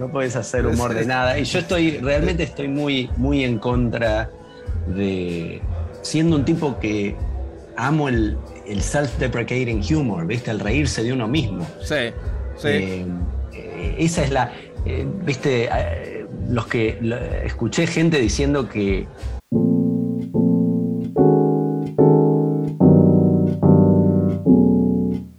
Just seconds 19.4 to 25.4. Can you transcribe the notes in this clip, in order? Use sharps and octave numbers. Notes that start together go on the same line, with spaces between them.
A#2 F3 A3 C4
A#2 F3 A3 C4
D#3 G#3 C#4 F#4 A4
D#3 G#3 C#4 F#4 A4
G2 D#3 F#3 B3
G2 D#3 F#3 B3
E2 B2 F#3 A3 C#4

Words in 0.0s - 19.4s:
no podés hacer humor de nada. Y yo estoy, realmente estoy muy, muy en contra de. Siendo un tipo que amo el, el self-deprecating humor, ¿viste? El reírse de uno mismo. Sí, sí. Eh, eh, esa es la. eh, Viste, los que lo- escuché gente diciendo que